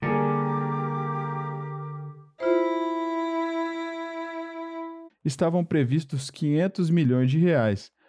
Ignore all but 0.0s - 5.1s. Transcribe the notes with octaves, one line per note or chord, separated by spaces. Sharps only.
D3 G3 A#3 G4 G#4 A#4 D6
E4 F4 C5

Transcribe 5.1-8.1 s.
estavam previstos 500 milhões de reais,